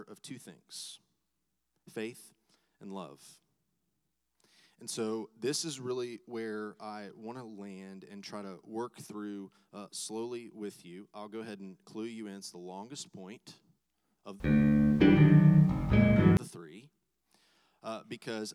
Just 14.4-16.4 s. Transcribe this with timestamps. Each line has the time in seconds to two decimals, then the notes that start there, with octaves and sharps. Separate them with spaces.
14.44 D2
15.00 E1 E3 G3 D4
15.16 D3 D#3 F#3
15.69 F1
15.89 D1 C#2 A#2 G#3
16.16 G2 E3 F#3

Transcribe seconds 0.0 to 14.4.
of two things faith and love. And so, this is really where I want to land and try to work through uh, slowly with you. I'll go ahead and clue you in. It's the longest point of